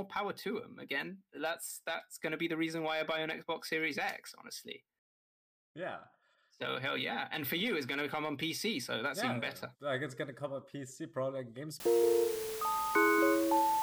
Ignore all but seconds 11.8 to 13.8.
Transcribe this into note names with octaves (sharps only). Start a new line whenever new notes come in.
F4 A#4
A4
A5 D#6
E4 G#4 C6 D#6 F#6 C#7
E4 C#5
A5